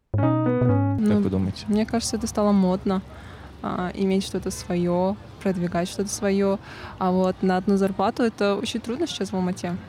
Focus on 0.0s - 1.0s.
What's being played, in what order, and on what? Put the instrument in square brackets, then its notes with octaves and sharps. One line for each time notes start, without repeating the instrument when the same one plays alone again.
[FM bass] G#2
[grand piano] C#4
[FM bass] B2 [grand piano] D#4
[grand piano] B3
[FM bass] B2
[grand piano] B3
[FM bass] G#2 [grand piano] C#4